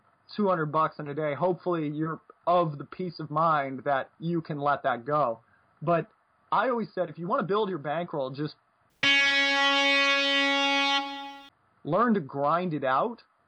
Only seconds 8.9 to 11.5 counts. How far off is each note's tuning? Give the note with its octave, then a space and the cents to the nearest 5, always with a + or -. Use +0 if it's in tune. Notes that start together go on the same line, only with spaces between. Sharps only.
C#4 +5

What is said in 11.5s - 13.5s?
learn to grind it out.